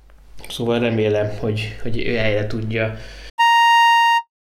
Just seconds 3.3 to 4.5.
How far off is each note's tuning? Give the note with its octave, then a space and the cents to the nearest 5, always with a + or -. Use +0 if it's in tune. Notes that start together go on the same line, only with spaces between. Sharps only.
A#5 +0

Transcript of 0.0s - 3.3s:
Szóval remélem, hogy, hogy ő helyre tudja